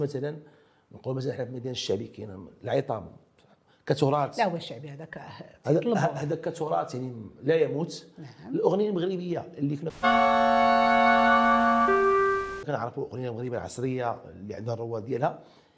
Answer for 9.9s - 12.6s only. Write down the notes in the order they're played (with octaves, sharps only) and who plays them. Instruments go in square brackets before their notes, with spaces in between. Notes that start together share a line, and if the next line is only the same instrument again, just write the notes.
[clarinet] A#3 [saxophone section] A4 C#5 F#5
[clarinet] G4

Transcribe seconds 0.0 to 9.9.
مثلا نقول مثلا حنا في الميدان الشعبي كاين العظام كتراث لا هو الشعبي هذاك هذا تطلبه. هذا كتراث يعني لا يموت نعم. الأغنية المغربية اللي كنا